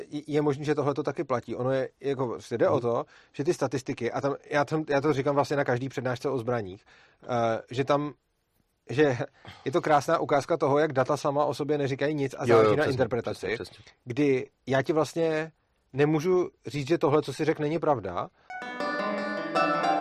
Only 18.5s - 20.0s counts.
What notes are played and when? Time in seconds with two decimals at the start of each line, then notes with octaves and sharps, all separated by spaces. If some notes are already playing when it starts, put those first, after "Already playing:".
Already playing: F#5
18.62 B3
18.80 D4
18.99 G#3
19.18 D4
19.37 E3
19.55 D4 E5 F#5
19.74 F3
19.83 F5 G5